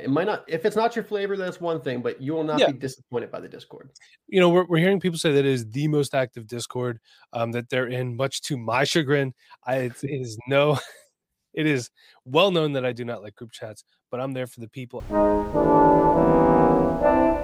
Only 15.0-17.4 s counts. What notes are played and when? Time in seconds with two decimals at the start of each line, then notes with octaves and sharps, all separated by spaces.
15.11 G#2 G#3 D#4
15.53 D#2 D3 E3 D4
16.13 G2 D#3 E3 A#3 B3 C#4
17.02 C4 D4 E4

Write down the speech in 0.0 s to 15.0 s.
It might not, if it's not your flavor, that's one thing, but you will not Yeah. be disappointed by the Discord. you know, we're, we're hearing people say that it is the most active Discord um, that they're in, much to my chagrin. I it is no, it is well known that I do not like group chats, but I'm there for the people.